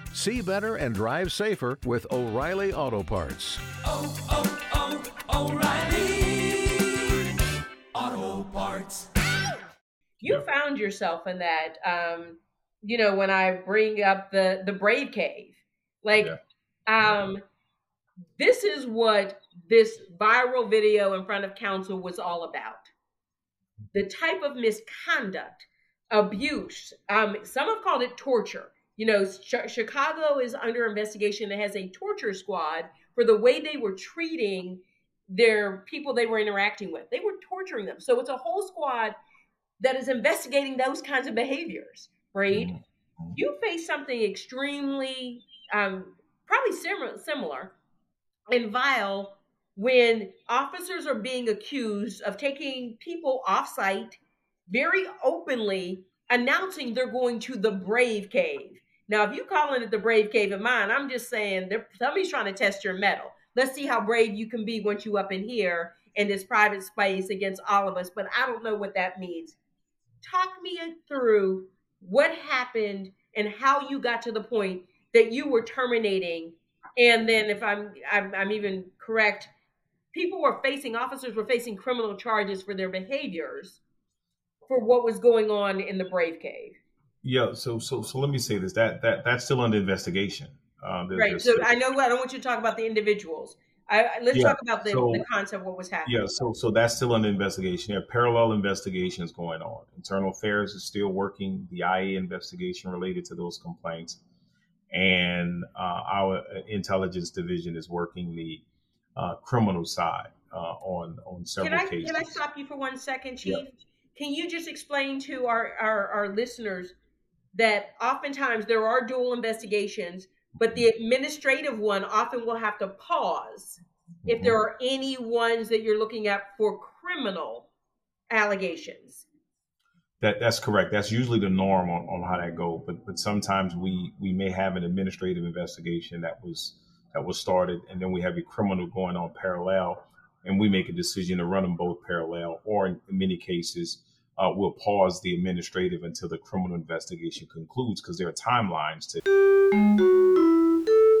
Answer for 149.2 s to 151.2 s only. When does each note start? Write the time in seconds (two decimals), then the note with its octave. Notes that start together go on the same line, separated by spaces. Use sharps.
149.26 G4
149.72 G#3
149.98 F#4
150.36 E4
150.87 A4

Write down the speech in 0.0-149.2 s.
See better and drive safer with O'Reilly Auto Parts. Oh, oh, oh, O'Reilly Auto Parts. You found yourself in that, um, you know, when I bring up the the Brave Cave, like, yeah. um, this is what this viral video in front of council was all about the type of misconduct, abuse. Um, some have called it torture. You know, Ch- Chicago is under investigation and has a torture squad for the way they were treating their people they were interacting with. They were torturing them. So it's a whole squad that is investigating those kinds of behaviors, right? Mm-hmm. You face something extremely, um, probably similar, similar and vile when officers are being accused of taking people off site very openly announcing they're going to the brave cave. Now if you're calling it the brave cave of mine i'm just saying somebody's trying to test your mettle. Let's see how brave you can be once you up in here in this private space against all of us but i don't know what that means. Talk me through what happened and how you got to the point that you were terminating and then if i'm, I'm, I'm even correct people were facing officers were facing criminal charges for their behaviors for what was going on in the Brave Cave. Yeah, so so so let me say this that that that's still under investigation. Uh, right. So I know I don't want you to talk about the individuals. I, let's yeah, talk about the, so, the concept what was happening. Yeah, so so that's still under investigation. There are parallel investigations going on. Internal Affairs is still working the IA investigation related to those complaints, and uh, our intelligence division is working the uh, criminal side uh, on on several can I, cases. Can I stop you for one second, Chief? Yep. Can you just explain to our, our, our listeners that oftentimes there are dual investigations, but the administrative one often will have to pause if there are any ones that you're looking at for criminal allegations. That that's correct. That's usually the norm on, on how that go. But but sometimes we we may have an administrative investigation that was that was started, and then we have a criminal going on parallel, and we make a decision to run them both parallel, or in many cases, uh, we'll pause the administrative until the criminal investigation concludes because there are timelines to